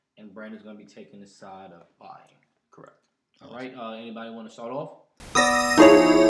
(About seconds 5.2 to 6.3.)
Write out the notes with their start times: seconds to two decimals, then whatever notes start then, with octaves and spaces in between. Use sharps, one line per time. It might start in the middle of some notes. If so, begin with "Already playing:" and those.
5.35 B3 D5 D#6 E6 A#6
5.78 F3 D#4 E4 G#4 C#5 C#6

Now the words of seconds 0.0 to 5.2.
and Brandon's going to be taking the side of buying. Correct. All right. Uh, anybody want to start off?